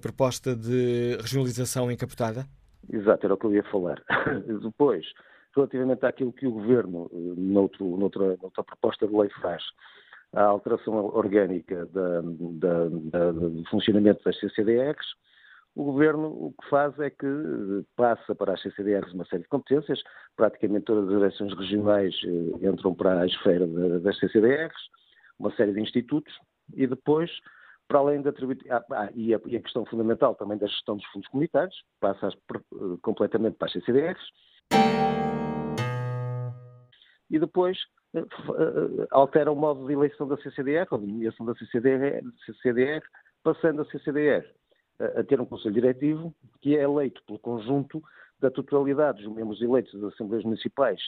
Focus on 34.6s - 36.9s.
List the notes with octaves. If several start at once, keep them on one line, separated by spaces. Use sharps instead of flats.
D2 D#3 G3 A3 A#3 G5
B2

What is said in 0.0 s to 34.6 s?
proposta de regionalização encapotada? Exato, era o que eu ia falar. Depois, relativamente àquilo que o Governo, noutro, noutra, noutra proposta de lei faz, a alteração orgânica da, da, da, do funcionamento das CCDRs, o Governo o que faz é que passa para as CCDRs uma série de competências, praticamente todas as eleições regionais eh, entram para a esfera das CCDRs, uma série de institutos, e depois, para além da ah, ah, e, a, e a questão fundamental também da gestão dos fundos comunitários, passa as, completamente para as CCDRs,